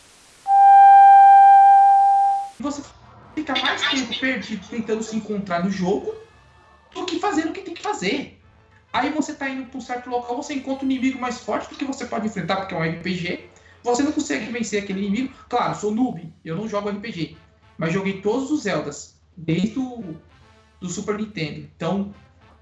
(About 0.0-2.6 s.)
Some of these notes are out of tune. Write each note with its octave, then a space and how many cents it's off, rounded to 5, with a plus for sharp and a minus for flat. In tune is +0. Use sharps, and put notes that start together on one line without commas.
G5 +15